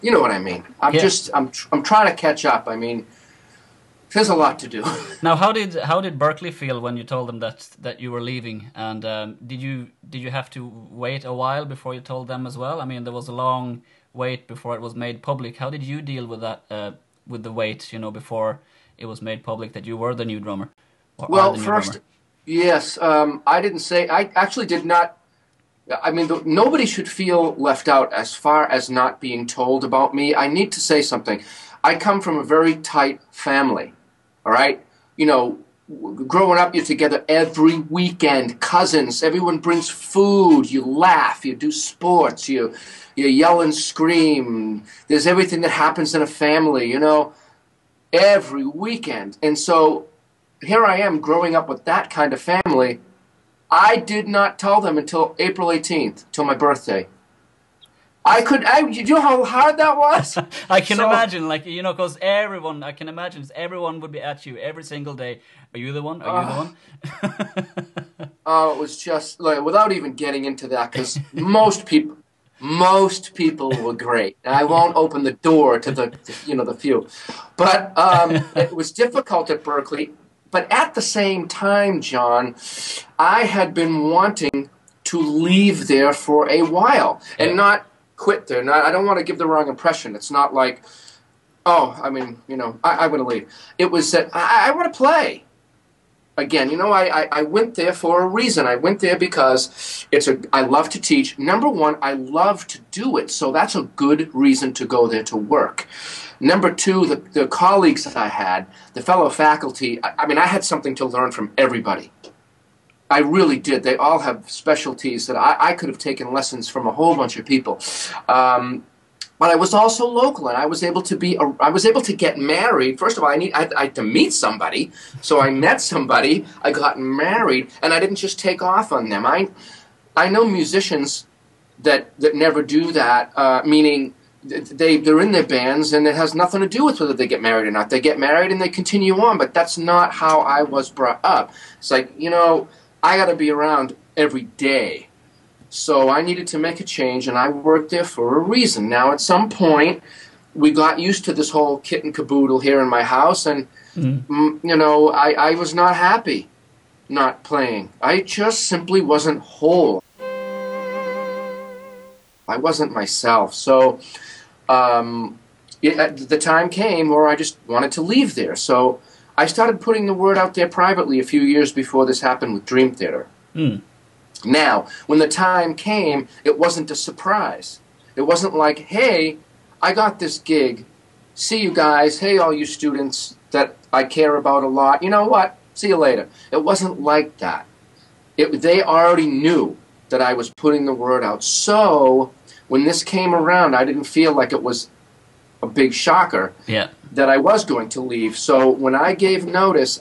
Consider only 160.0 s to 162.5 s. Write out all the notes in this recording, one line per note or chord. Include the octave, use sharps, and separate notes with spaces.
G3 C5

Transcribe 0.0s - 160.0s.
you know what I mean. I'm yeah. just, I'm, I'm trying to catch up. I mean, there's a lot to do. now, how did how did Berklee feel when you told them that that you were leaving? And um, did you did you have to wait a while before you told them as well? I mean, there was a long wait before it was made public. How did you deal with that? Uh, with the wait, you know, before it was made public that you were the new drummer. Well, first, drummer? yes, um, I didn't say. I actually did not I mean, the, nobody should feel left out as far as not being told about me. I need to say something. I come from a very tight family, all right? You know, growing up, you're together every weekend, cousins, everyone brings food, you laugh, you do sports, you, you yell and scream. There's everything that happens in a family, you know, every weekend. And so here I am growing up with that kind of family. I did not tell them until April 18th, till my birthday. I could. I, you know how hard that was. I can so, imagine, like you know, because everyone. I can imagine everyone would be at you every single day. Are you the one? Are you uh, the one? oh, it was just like without even getting into that, because most people, most people were great. And I won't open the door to the, you know, the few, but um, it was difficult at Berklee. But at the same time, John, I had been wanting to leave there for a while and not quit there. Now, I don't want to give the wrong impression. It's not like, oh, I mean, you know, I, I want to leave. It was that I, I want to play. Again, you know, I, I, I went there for a reason. I went there because it's a I love to teach. Number one, I love to do it, so that's a good reason to go there to work. Number two, the, the colleagues that I had, the fellow faculty, I, I mean, I had something to learn from everybody. I really did. They all have specialties that I, I could have taken lessons from a whole bunch of people. Um, but I was also local, and I was able to be. A, I was able to get married. First of all, I need I, I had to meet somebody, so I met somebody. I got married, and I didn't just take off on them. I I know musicians that that never do that. Uh, meaning they they're in their bands and it has nothing to do with whether they get married or not. They get married and they continue on, but that's not how I was brought up. It's like you know I got to be around every day. So I needed to make a change, and I worked there for a reason. Now, at some point, we got used to this whole kit and caboodle here in my house, and mm. you know, I, I was not happy not playing. I just simply wasn't whole.